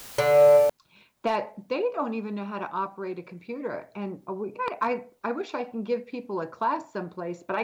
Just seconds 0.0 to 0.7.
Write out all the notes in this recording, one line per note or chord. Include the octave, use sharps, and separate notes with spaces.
D3